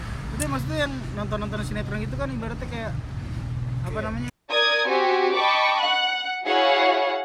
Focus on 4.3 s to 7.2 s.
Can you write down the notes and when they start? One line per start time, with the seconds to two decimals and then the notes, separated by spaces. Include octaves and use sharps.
4.50 A#4 D5 D#6 G#6
4.87 C4 F#4 G4 G#5
5.33 D#5 G5 A5 B5 C#6 D6
5.80 F#5 F#6
6.46 E4 F#4 G#4 C#5 F5 F#5